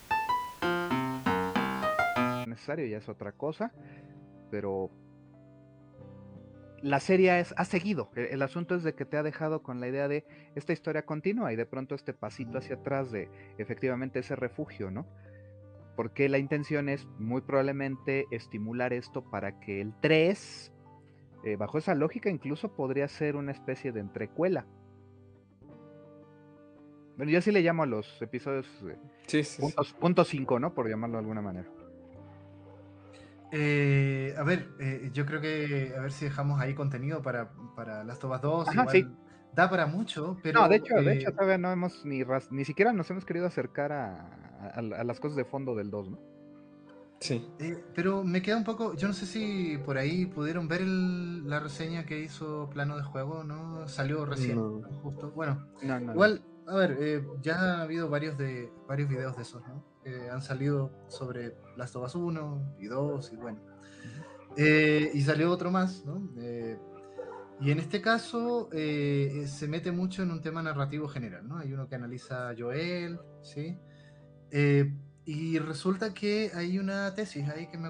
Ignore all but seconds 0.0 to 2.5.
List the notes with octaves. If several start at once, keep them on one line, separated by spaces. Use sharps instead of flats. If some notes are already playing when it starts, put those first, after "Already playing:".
A5
B5
F3
C3
F#2
C2
D#5
F5
B2